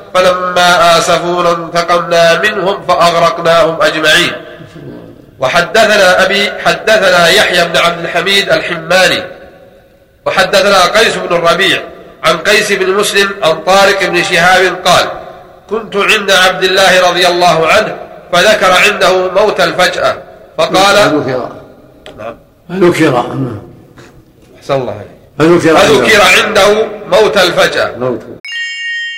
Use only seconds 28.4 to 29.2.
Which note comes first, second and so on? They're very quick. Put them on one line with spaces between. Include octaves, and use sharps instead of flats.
C#7 F7 A#6 G7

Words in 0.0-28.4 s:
فلما آسفونا انتقمنا منهم فأغرقناهم أجمعين. وحدثنا أبي حدثنا يحيى بن عبد الحميد الحماني وحدثنا قيس بن الربيع عن قيس بن مسلم عن طارق بن شهاب قال كنت عند عبد الله رضي الله عنه فذكر عنده موت الفجأة فقال فذكر نعم. فذكر. أحسن الله فذكر عنده موت الفجأة؟ موت